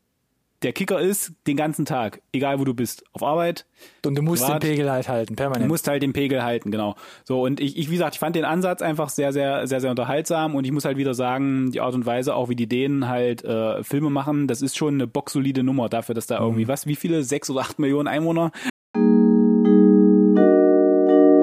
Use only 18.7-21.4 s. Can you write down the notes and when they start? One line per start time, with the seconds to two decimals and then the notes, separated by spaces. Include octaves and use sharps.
18.95 G3 A#3 D#4 G#4
19.65 G3 A#3 D#4 G#4
20.36 D4 F#4 A#4 D#5 F#5
21.07 D4 F#4 A#4 D#5 F#5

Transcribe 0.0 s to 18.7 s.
der Kicker ist den ganzen Tag, egal wo du bist, auf Arbeit, Und du musst Privat. den Pegel halt halten, du permanent. musst halt den Pegel halten, genau. So, und ich, ich, wie gesagt, ich fand den Ansatz einfach sehr, sehr, sehr, sehr unterhaltsam und ich muss halt wieder sagen, die Art und Weise, auch wie die Dänen halt äh, Filme machen, das ist schon eine bocksolide Nummer dafür, dass da irgendwie, was, wie viele, sechs oder acht Millionen Einwohner